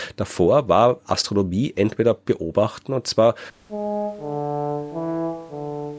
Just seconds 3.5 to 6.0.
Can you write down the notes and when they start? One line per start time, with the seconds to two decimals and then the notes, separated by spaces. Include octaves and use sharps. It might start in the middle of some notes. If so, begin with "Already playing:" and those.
3.71 G#3
4.20 D3
4.93 E3
5.51 D3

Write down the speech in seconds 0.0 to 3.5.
Davor war Astronomie entweder beobachten und zwar